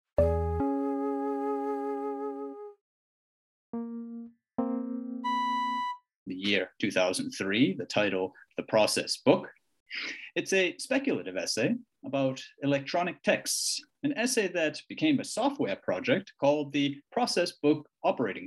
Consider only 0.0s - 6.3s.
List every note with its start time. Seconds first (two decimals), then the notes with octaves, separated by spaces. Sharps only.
0.18 E2 G#4 D5
0.60 C#4
3.73 A#3
4.58 A#3 C4
5.24 B5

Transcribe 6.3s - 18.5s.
the year 2003, the title The Process Book. It's a speculative essay about electronic texts, an essay that became a software project called the Process Book Operating